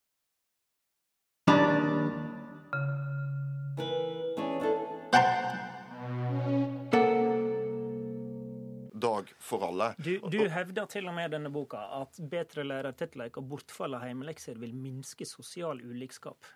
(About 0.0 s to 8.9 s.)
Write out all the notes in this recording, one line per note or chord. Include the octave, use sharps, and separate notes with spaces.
D#2 G3 D4 D5
C#3
E3 A#4 B4
E3 C#4 D4 G#4 C#5
A#3 D4 E4 A4
C5 F#5 G5 A5 A#5 C6
B2
C#4
C2 A#3 A4 F#5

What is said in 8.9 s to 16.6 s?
dag for alle. Du, du hevder til og med i denne boka at bedre lærertettleik og bortfall av hjemmelekser vil minske sosial ulikskap.